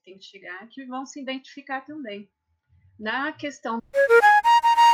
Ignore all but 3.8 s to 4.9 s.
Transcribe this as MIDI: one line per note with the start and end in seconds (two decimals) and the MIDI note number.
3.95 4.07 73
4.09 4.19 70
4.22 4.39 80
4.44 4.58 82
4.63 4.76 82
4.76 4.91 82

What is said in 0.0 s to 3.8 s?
têm que chegar, que vão se identificar também. Na questão